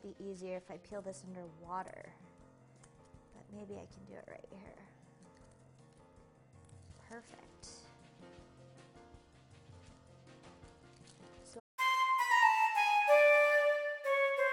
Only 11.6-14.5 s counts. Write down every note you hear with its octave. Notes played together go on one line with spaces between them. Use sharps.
C6
B5
A#5
A5
G#5
D5
C#5
C5